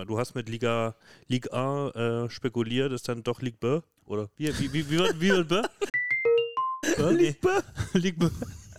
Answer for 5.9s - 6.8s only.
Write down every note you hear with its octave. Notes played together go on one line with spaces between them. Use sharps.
B6
C7
A#4
F7
C6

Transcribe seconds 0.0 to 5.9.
Du hast mit Liga, Ligue A äh, spekuliert, ist dann doch Ligue B? Oder wie, wie, wie, wie, wie wird B?